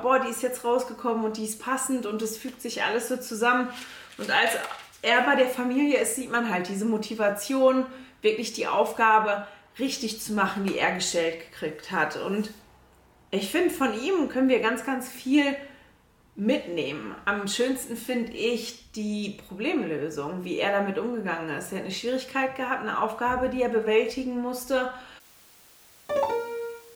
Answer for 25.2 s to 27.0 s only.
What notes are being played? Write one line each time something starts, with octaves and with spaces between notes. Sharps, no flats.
D5
C#5
A5
A#4